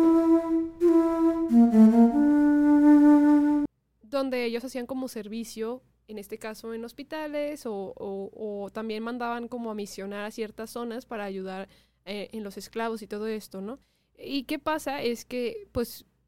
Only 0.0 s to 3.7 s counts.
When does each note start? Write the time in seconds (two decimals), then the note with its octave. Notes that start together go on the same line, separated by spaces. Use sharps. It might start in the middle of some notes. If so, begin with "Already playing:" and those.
Already playing: E4
0.81 F4
0.88 E4
1.50 A#3
1.71 A3
1.91 A#3
2.12 D4